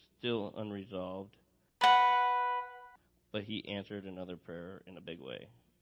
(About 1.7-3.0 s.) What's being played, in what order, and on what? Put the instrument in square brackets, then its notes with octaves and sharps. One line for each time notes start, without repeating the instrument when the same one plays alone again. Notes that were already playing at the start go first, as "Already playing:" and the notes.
[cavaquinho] B4 F#5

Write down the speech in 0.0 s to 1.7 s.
still unresolved,